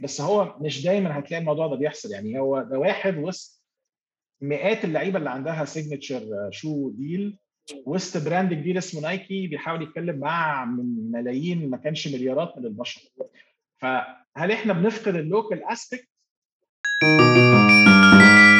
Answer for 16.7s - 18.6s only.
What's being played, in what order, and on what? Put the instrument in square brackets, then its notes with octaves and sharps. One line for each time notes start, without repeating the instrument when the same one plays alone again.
[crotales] G#6
[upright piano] D#3 [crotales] D7
[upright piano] B2 [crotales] D6
[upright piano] B2 [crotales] D7
[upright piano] G#2 [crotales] D7
[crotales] D7
[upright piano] G2 [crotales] F6
[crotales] F6
[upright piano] G2
[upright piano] G#2 [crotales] B6
[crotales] B6